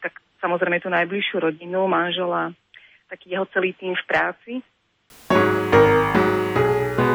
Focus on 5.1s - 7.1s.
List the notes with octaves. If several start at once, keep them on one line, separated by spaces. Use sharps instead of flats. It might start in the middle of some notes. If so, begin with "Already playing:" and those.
G#2 F#3 C#5
G#1 A#4
G#2 F#3
B1 G#4
B2 G#3 B3